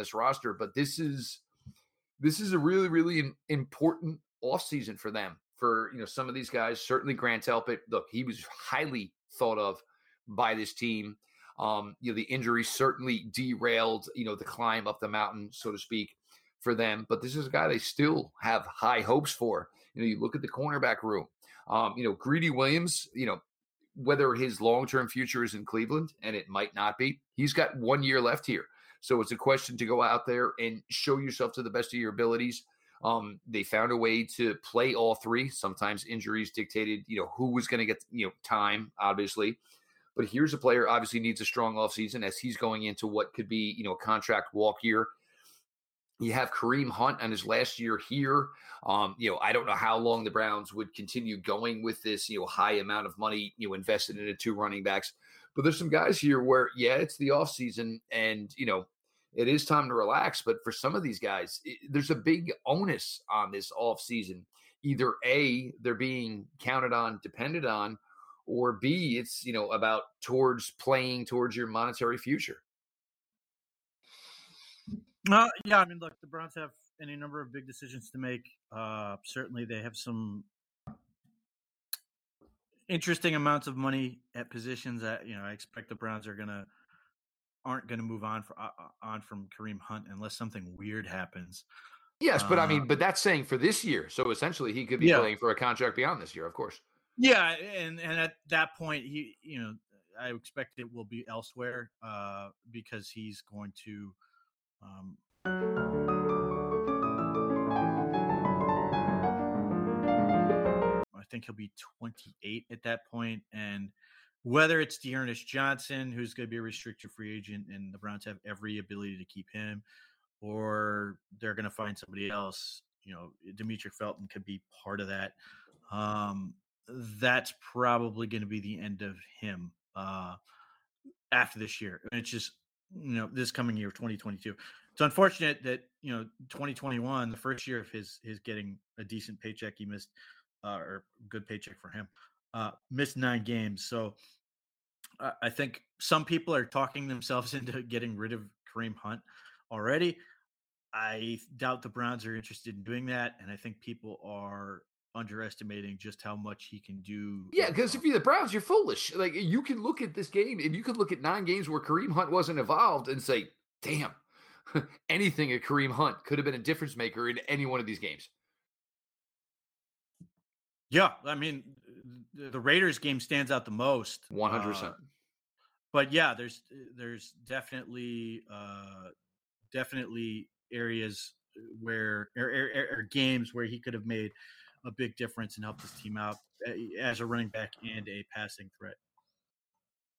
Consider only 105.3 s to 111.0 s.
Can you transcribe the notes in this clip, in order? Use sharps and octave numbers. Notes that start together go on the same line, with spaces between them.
F#3 F#6
A3
D2 F6
D3
F#3 D#6
A3
D6
D2
D3 C#6
A3 C#6
C#4 D6
A2 D#6
E3 E6
A3 D6
C#4
C6
A2 G#5
G5
E3
D3 F#5
F#3 G#5
G1 A5
F#2 B5
D3 C6
A5
F#3 A#5
G1 G#5
F#2 G#5
A#3 F#5
D4
G#2
F3
A#3
D4 F5
G#2
F3 F5
G#3 D5
B1 C5
A#4